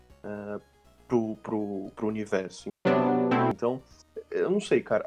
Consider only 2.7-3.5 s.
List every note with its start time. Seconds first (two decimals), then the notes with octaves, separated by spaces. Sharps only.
2.85 C3 F#3 B3 D4
3.31 B2 A3 C4 E4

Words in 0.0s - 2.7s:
é, pro, pro, pro universo.